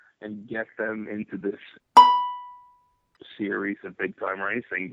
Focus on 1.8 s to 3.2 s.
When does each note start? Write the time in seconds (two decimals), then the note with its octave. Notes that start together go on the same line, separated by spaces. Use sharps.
1.97 B5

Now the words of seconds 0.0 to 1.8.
and get them into this